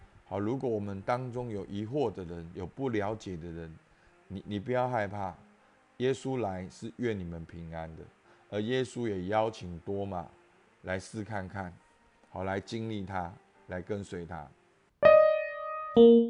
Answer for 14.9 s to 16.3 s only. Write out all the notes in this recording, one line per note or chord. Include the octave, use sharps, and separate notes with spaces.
D5 D#5
A#3